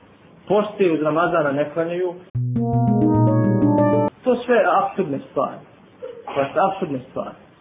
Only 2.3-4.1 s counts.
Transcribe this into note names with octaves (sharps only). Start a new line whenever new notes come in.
B2
A#3
B2
G#3
D#4
A#2
C#5
G3
D4
D5
A4